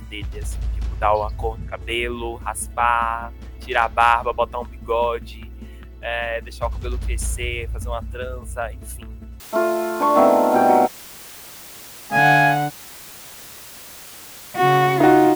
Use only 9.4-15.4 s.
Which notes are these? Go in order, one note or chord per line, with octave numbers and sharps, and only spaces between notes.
A3 F4
D4 A5 C#6
D#3 A3 B3 C4
B2 G3 G4
F#3
D3 F5 F#5 G#5
C#3 F#4
D#4 F4 F#4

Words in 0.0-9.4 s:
dele, assim, de mudar a cor do cabelo, raspar, tirar a barba, botar um bigode, é, deixar o cabelo crescer, fazer uma trança, enfim,